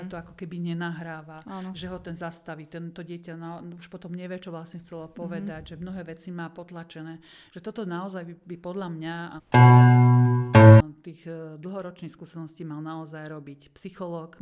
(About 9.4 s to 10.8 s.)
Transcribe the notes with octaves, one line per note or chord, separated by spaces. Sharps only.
B2
A2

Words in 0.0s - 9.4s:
sa mhm. to ako keby nenahráva, Áno. že ho ten zastaví. Tento dieťa no, už potom nevie, čo vlastne chcelo povedať, mm-hmm. že mnohé veci má potlačené. Že toto naozaj by, by podľa mňa